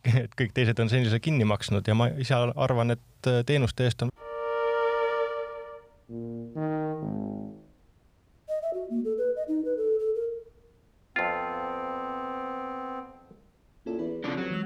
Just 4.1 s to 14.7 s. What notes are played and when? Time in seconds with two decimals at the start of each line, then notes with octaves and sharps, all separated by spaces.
4.22 A#4 D5
6.10 A#2
6.55 D#3
7.02 G#1
8.49 D#5
8.62 E5
8.74 F#4
8.90 A#3
9.05 A4
9.18 B4
9.36 D#5
9.48 D#4
9.65 B4
9.77 A4
9.99 A4
10.15 A#4
11.16 F2 B3 C4 F4
13.86 A#2 C#4 E4 A4
13.99 E2 E4 B4 D5
14.24 F2 C#3 D4 A5
14.37 F#3 G4 B4
14.51 E3 G#3 E6